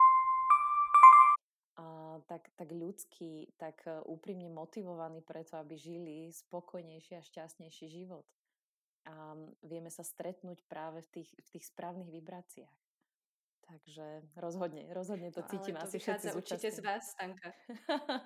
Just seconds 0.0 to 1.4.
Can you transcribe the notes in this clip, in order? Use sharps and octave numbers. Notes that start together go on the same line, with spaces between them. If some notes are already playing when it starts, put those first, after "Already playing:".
Already playing: C6
D6
D6
C6
D6